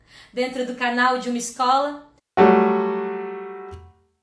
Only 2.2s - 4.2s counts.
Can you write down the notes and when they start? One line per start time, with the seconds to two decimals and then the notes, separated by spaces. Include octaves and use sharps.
2.37 F#3 G3 A3 F#4